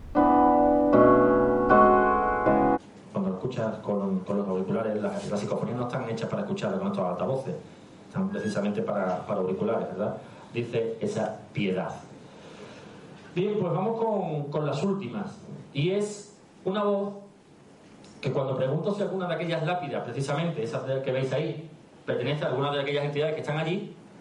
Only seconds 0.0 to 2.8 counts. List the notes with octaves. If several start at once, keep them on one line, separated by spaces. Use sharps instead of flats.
E3 B3 D4
B2 A3 C#4
G#3 C#4 F#4 A4
C#3 E3 G#3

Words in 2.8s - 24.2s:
cuando escuchas con, con los auriculares, las, las psicofonías no están hechas para escucharla con estos altavoces, están precisamente para, para auriculares, ¿verdad? Dice esa piedad. Bien, pues vamos con, con las últimas, y es una voz que cuando pregunto si alguna de aquellas lápidas, precisamente esas que veis ahí, pertenece a alguna de aquellas entidades que están allí,